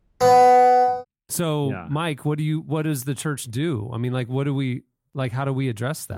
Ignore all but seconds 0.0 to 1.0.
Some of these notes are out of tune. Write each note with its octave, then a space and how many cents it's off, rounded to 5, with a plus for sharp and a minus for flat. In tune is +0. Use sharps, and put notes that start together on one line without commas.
B3 +15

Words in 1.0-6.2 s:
so Yeah. Mike, what do you what does the church do? I mean, like, what do we like? How do we address that?